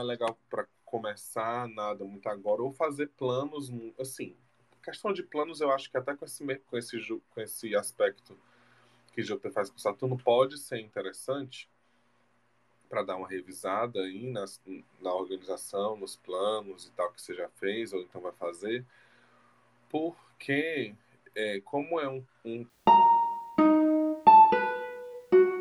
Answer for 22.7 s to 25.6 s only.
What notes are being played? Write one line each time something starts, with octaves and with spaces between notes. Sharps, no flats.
A#5
D#4
A5
B4
F#4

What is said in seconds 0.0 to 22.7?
é legal para começar nada muito agora, ou fazer planos, assim. Questão de planos, eu acho que até com esse, com esse, com esse aspecto que Júpiter faz com Saturno pode ser interessante para dar uma revisada aí na organização, nos planos e tal que você já fez ou então vai fazer, porque é, como é um, um